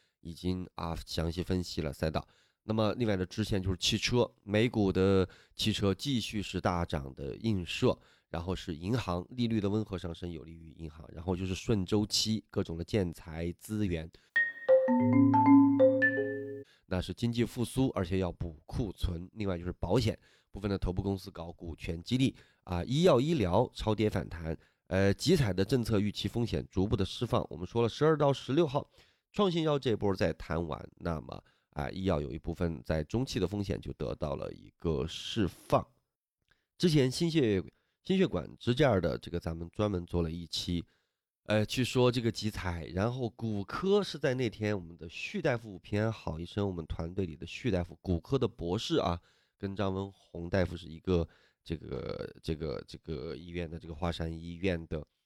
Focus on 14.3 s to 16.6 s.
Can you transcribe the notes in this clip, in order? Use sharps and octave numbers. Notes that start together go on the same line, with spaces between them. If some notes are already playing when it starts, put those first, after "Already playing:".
A#6
C5
B3
A2
C#4
A5
C#4
C5
A6
G#4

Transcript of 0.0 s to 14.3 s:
已经啊详细分析了赛道。那么另外的支线就是汽车，美股的汽车继续是大涨的映射。然后是银行利率的温和上升，有利于银行。然后就是顺周期，各种的建材资源，